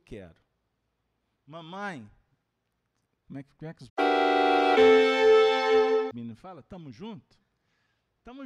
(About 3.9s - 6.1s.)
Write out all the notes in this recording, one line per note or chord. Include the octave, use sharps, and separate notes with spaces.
D4 F#4 G4 A#4 B4 E5
C4 A4